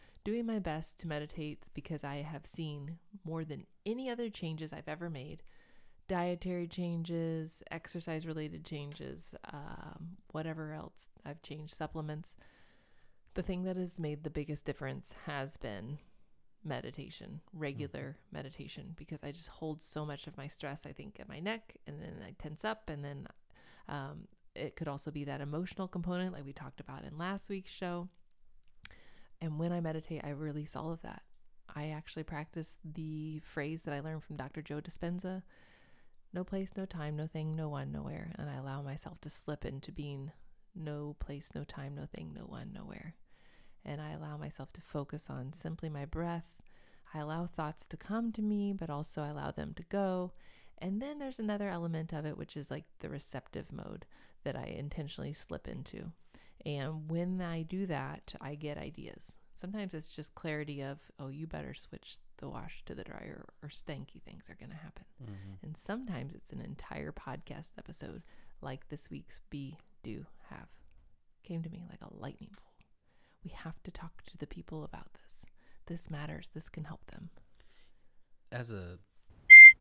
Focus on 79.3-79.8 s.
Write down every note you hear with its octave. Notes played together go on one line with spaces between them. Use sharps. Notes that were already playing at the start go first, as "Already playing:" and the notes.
C7